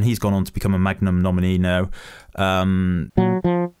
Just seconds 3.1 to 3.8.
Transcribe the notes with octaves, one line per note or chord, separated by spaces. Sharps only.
A#2 F#3
F3